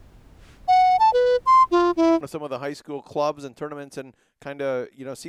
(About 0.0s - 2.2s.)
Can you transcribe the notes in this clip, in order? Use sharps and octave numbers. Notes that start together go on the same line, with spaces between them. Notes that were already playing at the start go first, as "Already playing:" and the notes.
F#5
A5
B4
C6
F4
E4